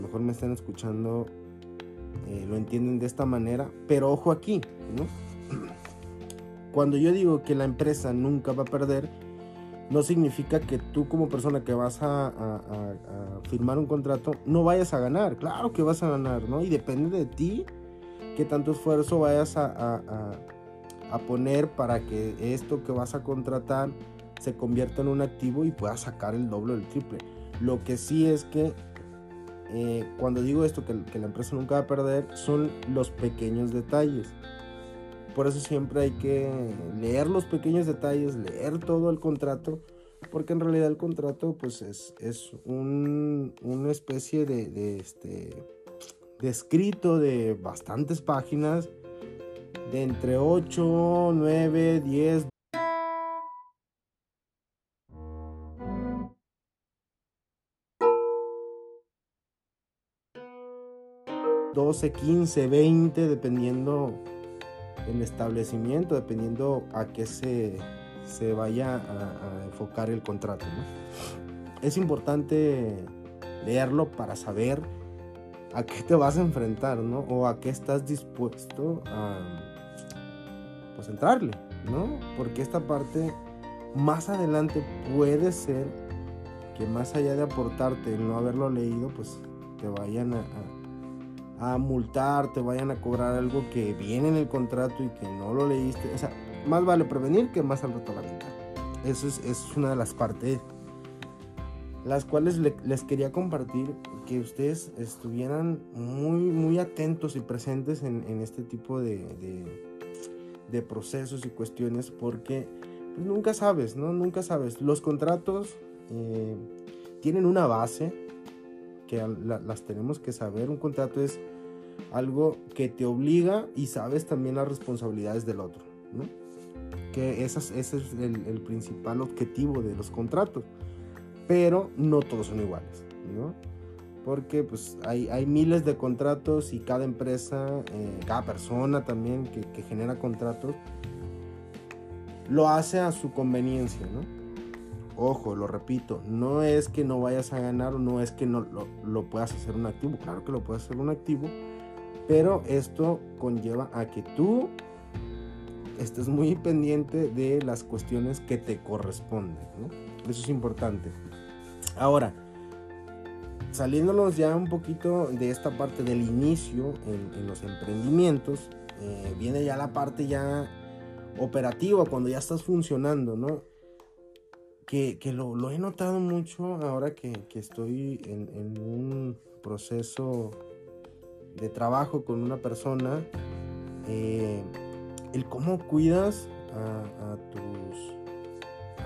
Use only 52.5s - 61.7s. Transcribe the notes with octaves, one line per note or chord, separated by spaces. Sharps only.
E4
D#2
A1 A2 F3 G3 B3
F4 A#4 A5 B5
B3
C4 D4 D#4
A#4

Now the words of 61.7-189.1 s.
12, 15, 20, dependiendo el establecimiento, dependiendo a qué se, se vaya a, a, enfocar el contrato. Es importante leerlo para saber a qué te vas a enfrentar, ¿no? O a qué estás dispuesto a pues entrarle, ¿no? Porque esta parte más adelante puede ser que más allá de aportarte el no haberlo leído, pues te vayan a, a, multar, te vayan a cobrar algo que viene en el contrato y que no lo leíste. O sea, más vale prevenir que más al rato lamentar. Eso es, eso es una de las partes las cuales le, les quería compartir que ustedes estuvieran muy, muy atentos y presentes en, en este tipo de, de, de, procesos y cuestiones porque pues, nunca sabes, ¿no? Nunca sabes. Los contratos eh, tienen una base que la, las tenemos que saber. Un contrato es algo que te obliga y sabes también las responsabilidades del otro, ¿no? Que ese es, ese es el, el, principal objetivo de los contratos. Pero no todos son iguales, ¿no? Porque pues hay, hay miles de contratos y cada empresa, eh, cada persona también que, que genera contratos, lo hace a su conveniencia, ¿no? Ojo, lo repito, no es que no vayas a ganar no es que no lo, lo, puedas hacer un activo. Claro que lo puedes hacer un activo, pero esto conlleva a que tú estés muy pendiente de las cuestiones que te corresponden. Eso es importante. Ahora, saliéndonos ya un poquito de esta parte del inicio en, los emprendimientos, eh, viene ya la parte ya operativa, cuando ya estás funcionando, ¿no? que, que lo, lo, he notado mucho ahora que, que estoy en, en, un proceso de trabajo con una persona, eh, el cómo cuidas a, tus,